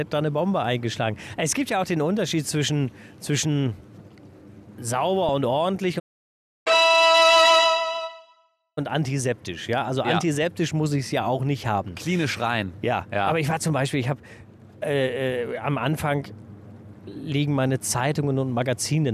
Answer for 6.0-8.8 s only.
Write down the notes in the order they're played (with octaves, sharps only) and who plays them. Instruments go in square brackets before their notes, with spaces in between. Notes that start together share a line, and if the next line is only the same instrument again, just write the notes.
[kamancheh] E5 B5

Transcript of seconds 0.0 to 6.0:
hätte da eine Bombe eingeschlagen. Es gibt ja auch den Unterschied zwischen, zwischen sauber und ordentlich